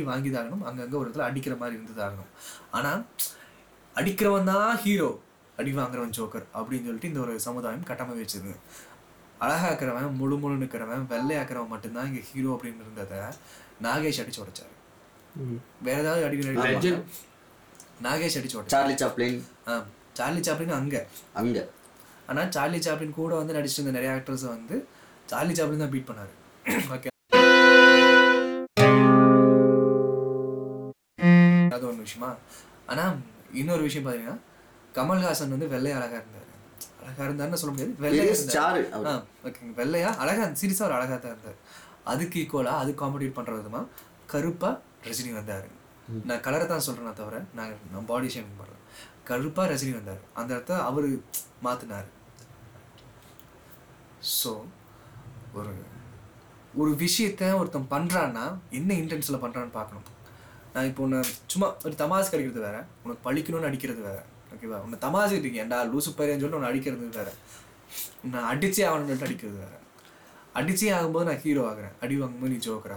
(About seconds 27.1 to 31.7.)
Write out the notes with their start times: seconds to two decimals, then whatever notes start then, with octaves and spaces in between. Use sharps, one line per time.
27.33 C4 F4 B4
28.77 C3 G#3
31.20 F3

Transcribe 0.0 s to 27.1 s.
வாங்கிதாகணும் அங்கங்க ஒரு இடத்துல அடிக்கிற மாதிரி இருந்ததாகணும். ஆனா அடிக்கிறவன் தான் ஹீரோ அடி வாங்குறவன் ஜோக்கர் அப்படின்னு சொல்லிட்டு இந்த ஒரு சமுதாயம் கட்டமை வச்சது. அழகாக்குறவன் முழு முழு நிற்கிறவன் வெள்ளையாக்குறவன் மட்டும்தான் இங்க ஹீரோ அப்படின்னு இருந்ததை நாகேஷ் அடிச்சு உடைச்சாரு. வேற ஏதாவது அடிக்கிற. நாகேஷ் அடிச்சு உடைச்சாரு. சார்லி சாப்ளின் ஆ. சார்லி சாப்ளின் அங்க. அங்க. ஆனா சார்லி சாப்ளின் கூட வந்து நடிச்சிட்டு இருந்த நிறைய ஆக்டர்ஸை வந்து சார்லி சாப்ளின் தான் பீட் பண்ணாரு. ஓகே